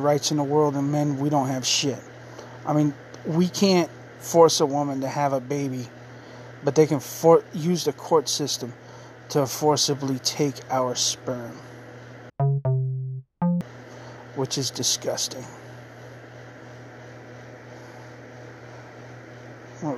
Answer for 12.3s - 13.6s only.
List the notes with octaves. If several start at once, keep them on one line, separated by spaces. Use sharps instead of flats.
C#3
C3
F3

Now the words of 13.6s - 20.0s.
which is disgusting. What